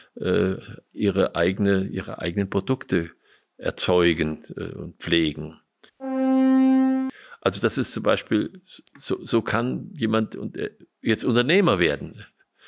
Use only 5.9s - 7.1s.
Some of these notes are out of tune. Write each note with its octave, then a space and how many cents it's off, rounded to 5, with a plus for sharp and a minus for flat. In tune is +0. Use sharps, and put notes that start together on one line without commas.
C4 +10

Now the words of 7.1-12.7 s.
Also das ist zum Beispiel, so, so kann jemand äh, jetzt Unternehmer werden.